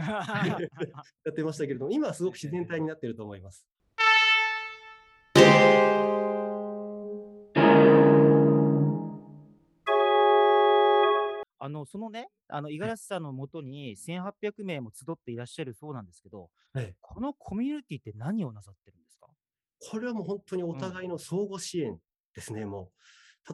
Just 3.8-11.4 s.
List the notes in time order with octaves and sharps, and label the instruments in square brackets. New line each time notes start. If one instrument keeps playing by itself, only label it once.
[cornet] A4
[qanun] G#3 G4 C5
[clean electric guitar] D3 E3 G#3 C#4 G#4 A#4
[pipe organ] F#4 G#4 C#5 E5 G#5 C#6